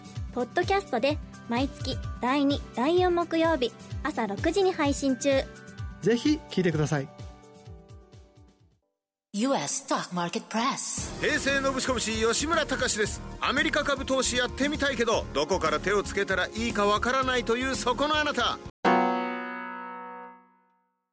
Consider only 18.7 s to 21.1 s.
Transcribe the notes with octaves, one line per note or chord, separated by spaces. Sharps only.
F#3 B3 F4 F#4 G5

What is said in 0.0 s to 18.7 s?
ポッドキャストで 毎月第2第4木曜日 朝6時に配信中。ぜひ聞いてください U.S. Stock Market Press. 平成のぶしこぶし吉村隆です。アメリカ株投資やってみたいけどどこから手をつけたらいいかわからないというそこのあなた。